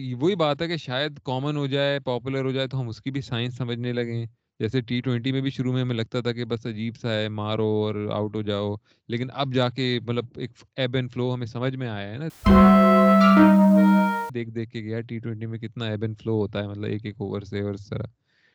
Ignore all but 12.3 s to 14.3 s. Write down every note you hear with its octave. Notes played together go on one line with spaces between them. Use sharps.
G3 F#4 C5 E5 C6
D6 F6 B6
D#4
A#4